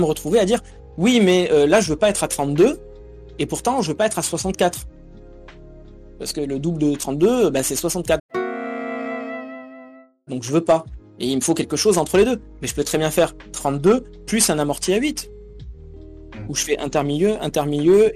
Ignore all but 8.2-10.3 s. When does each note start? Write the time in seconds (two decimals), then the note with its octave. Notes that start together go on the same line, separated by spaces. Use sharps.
8.34 A#3 C4 F#4 E5